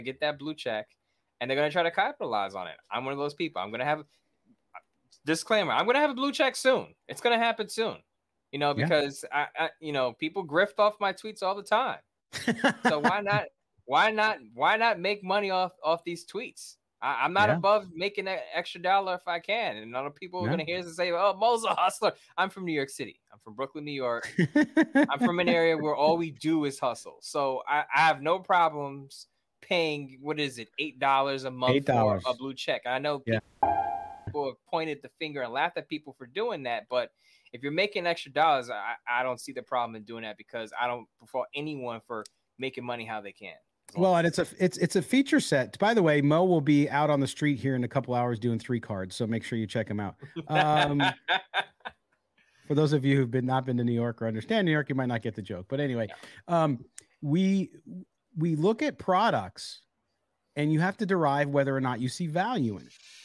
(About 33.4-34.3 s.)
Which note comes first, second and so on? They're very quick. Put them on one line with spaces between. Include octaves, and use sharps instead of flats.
G5 F5 G#5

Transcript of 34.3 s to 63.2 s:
people have pointed the finger and laughed at people for doing that, but if you're making extra dollars, I, I don't see the problem in doing that because I don't fault anyone for making money how they can. Well, and it's a it's it's a feature set. By the way, Mo will be out on the street here in a couple hours doing three cards, so make sure you check him out. Um, for those of you who've been not been to New York or understand New York, you might not get the joke. But anyway, um, we we look at products, and you have to derive whether or not you see value in it.